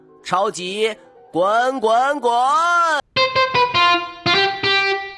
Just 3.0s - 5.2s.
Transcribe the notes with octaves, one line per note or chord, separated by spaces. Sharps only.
C5
C5
B4
F4
F4
G4
G4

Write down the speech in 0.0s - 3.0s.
：“超级滚滚滚！”